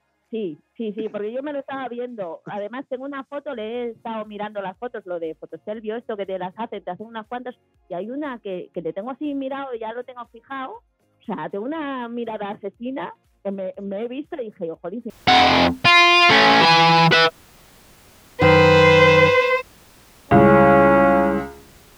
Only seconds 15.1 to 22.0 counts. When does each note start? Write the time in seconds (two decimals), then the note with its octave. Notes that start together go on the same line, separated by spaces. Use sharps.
15.28 F2 F#5
15.85 F4
16.30 A3 C#4
16.61 E3 G#5
17.12 B4 E5
18.41 F#2 D#3 B4 C5
20.31 C#2 G3 C#4 E4 G#4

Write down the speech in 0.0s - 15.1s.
sí, sí, sí, porque yo me lo estaba viendo. Además, tengo una foto, le he estado mirando las fotos, lo de Fotoselvio, esto que te las hacen, te hacen unas cuantas, y hay una que, que te tengo así mirado, ya lo tengo fijado. O sea, tengo una mirada asesina que me, me he visto y dije, joder, si